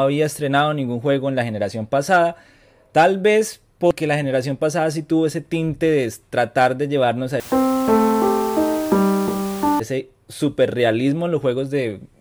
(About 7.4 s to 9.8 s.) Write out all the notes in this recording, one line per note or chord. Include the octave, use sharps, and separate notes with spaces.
C4
A3
G4
D#4
G3
G3
D4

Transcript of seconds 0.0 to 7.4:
había estrenado ningún juego en la generación pasada, tal vez porque la generación pasada sí tuvo ese tinte de tratar de llevarnos a